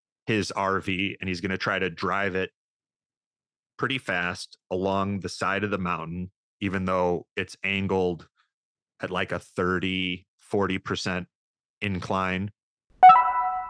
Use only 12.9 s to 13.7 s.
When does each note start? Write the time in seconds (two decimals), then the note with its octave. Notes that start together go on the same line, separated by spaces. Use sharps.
13.03 F#5
13.09 E6
13.16 B5